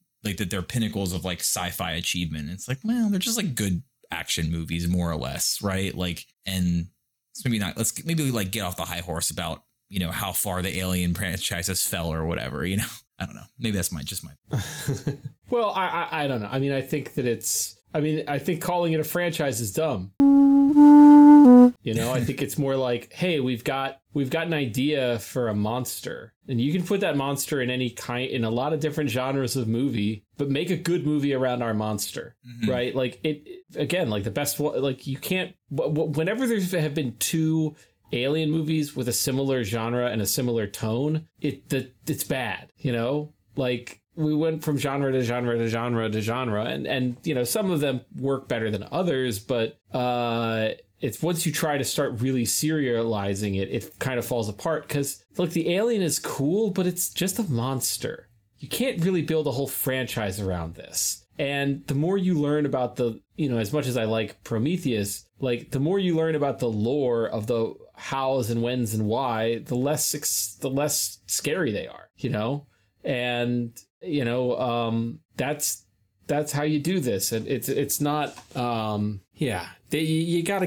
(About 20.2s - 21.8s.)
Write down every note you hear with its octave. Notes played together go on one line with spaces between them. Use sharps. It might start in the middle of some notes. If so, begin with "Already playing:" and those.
Already playing: C#4
D#4
D4
B3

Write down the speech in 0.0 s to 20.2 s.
like that they're pinnacles of like sci-fi achievement. It's like, well, they're just like good action movies, more or less, right? Like, and it's maybe not. Let's maybe like get off the high horse about you know how far the Alien franchise has fell or whatever. You know, I don't know. Maybe that's my just my. well, I, I I don't know. I mean, I think that it's. I mean, I think calling it a franchise is dumb.